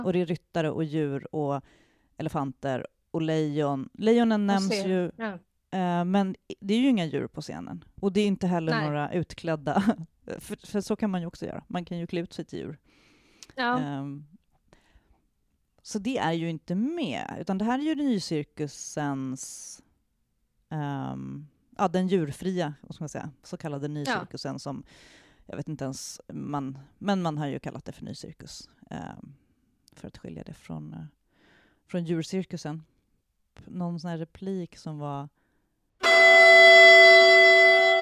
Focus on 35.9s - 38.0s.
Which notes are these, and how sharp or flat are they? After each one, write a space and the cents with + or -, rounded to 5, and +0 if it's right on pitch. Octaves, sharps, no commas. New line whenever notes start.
F#4 +40 E5 +30